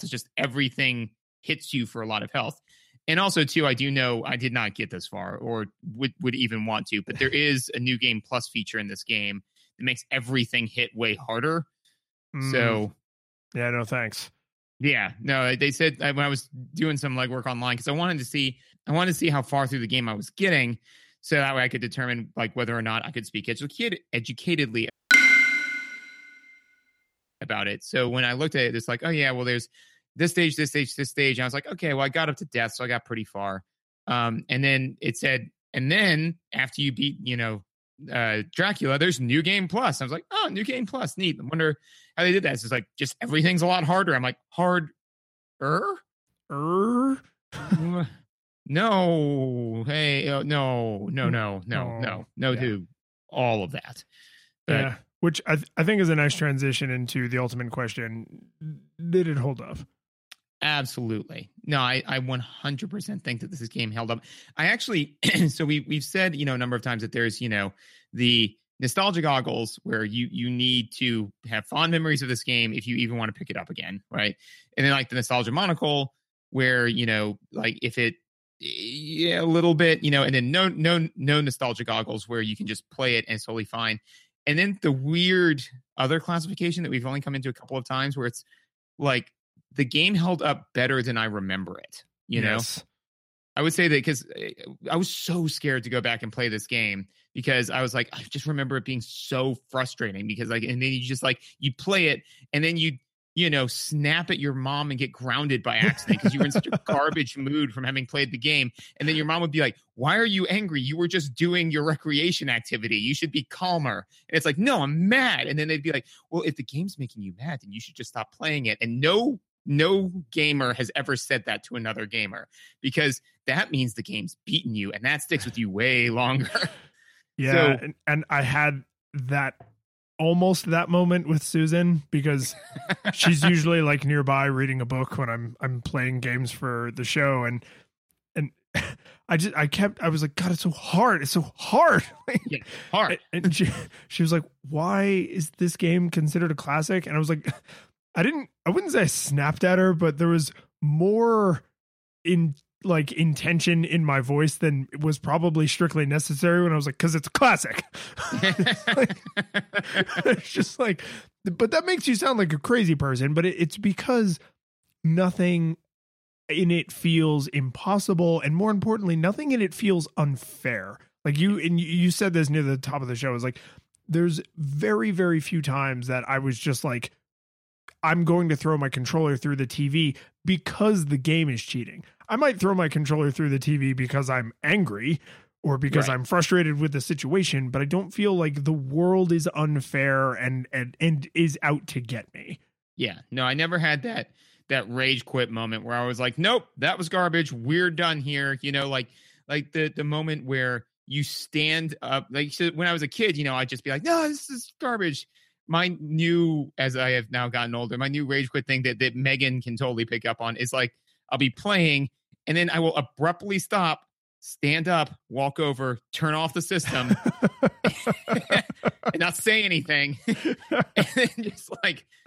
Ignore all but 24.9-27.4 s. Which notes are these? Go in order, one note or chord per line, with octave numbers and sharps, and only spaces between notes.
F#6 C7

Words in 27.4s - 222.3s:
about it. So when I looked at it, it's like, oh yeah, well, there's this stage, this stage, this stage. And I was like, okay, well, I got up to death, so I got pretty far. Um, and then it said, and then after you beat, you know, uh, Dracula, there's New Game Plus. I was like, oh, New Game Plus, neat. I wonder how they did that. It's just like, just everything's a lot harder. I'm like, hard, er, er, no, hey, uh, no, no, no, no, no, no, yeah. to all of that. But, yeah, which I th- I think is a nice transition into the ultimate question: Did it hold up? Absolutely. No, I, I 100% think that this game held up. I actually, so we, we've said, you know, a number of times that there's, you know, the nostalgia goggles where you, you need to have fond memories of this game if you even want to pick it up again. Right. And then like the nostalgia monocle where, you know, like if it, yeah, a little bit, you know, and then no, no, no nostalgia goggles where you can just play it and it's totally fine. And then the weird other classification that we've only come into a couple of times where it's like, the game held up better than I remember it. You Yes. know, I would say that because eh, I was so scared to go back and play this game because I was like, I just remember it being so frustrating because like, and then you just like you play it and then you you know snap at your mom and get grounded by accident because you were in such a garbage mood from having played the game, and then your mom would be like, "Why are you angry? You were just doing your recreation activity. You should be calmer." And it's like, "No, I'm mad." And then they'd be like, "Well, if the game's making you mad, then you should just stop playing it." And no no gamer has ever said that to another gamer because that means the game's beaten you and that sticks with you way longer. Yeah, So- and, and I had that almost that moment with Susan because she's usually like nearby reading a book when I'm I'm playing games for the show and and I just I kept I was like God it's so hard it's so hard yeah, hard. and she she was like why is this game considered a classic and I was like I didn't I wouldn't say I snapped at her but there was more in like intention in my voice than was probably strictly necessary when I was like cuz it's a classic. It's just like but that makes you sound like a crazy person but it, it's because nothing in it feels impossible and more importantly nothing in it feels unfair. Like you and you- you said this near the top of the show is like there's very very few times that i was just like i'm going to throw my controller through the tv because the game is cheating i might throw my controller through the tv because i'm angry or because Right. i'm frustrated with the situation but i don't feel like the world is unfair and and and is out to get me Yeah, no, I never had that that rage quit moment where I was like, "Nope, that was garbage. We're done here." You know, like like the the moment where you stand up. Like so when I was a kid, you know, I'd just be like, "No, this is garbage." My new, as I have now gotten older, my new rage quit thing that that Megan can totally pick up on is like I'll be playing and then I will abruptly stop, stand up, walk over, turn off the system, and not say anything, and then just like